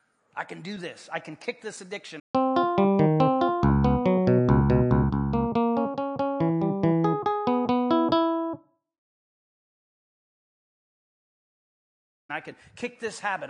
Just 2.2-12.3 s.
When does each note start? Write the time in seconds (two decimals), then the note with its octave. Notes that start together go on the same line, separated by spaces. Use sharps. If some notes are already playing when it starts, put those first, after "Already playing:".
2.35 C4
2.56 F4
2.78 G3
2.99 D#3
3.20 C4
3.41 F4
3.63 C#2
3.84 B3
4.06 F#3
4.27 B2
4.49 C#2
4.70 B2
4.91 C#2
5.12 C#2
5.33 A#3
5.55 A#3
5.77 C#4
5.98 C#4
6.19 C#4
6.40 E3
6.61 G3
6.83 E3
7.04 G#4
7.26 G#4
7.47 B3
7.69 B3
7.91 E4
8.12 E4